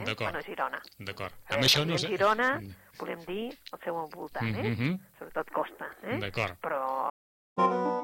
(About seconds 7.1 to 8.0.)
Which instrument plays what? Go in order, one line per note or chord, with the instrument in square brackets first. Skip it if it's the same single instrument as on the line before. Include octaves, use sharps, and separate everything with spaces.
[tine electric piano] F#3 [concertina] C4 F4 A#4
[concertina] B3
[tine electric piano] D4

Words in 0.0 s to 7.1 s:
D'acord. Bueno, Girona. D'acord. Amb això no... Girona, volem dir el seu voltant, eh? Mm -hmm. Sobretot Costa, eh? D'acord. Però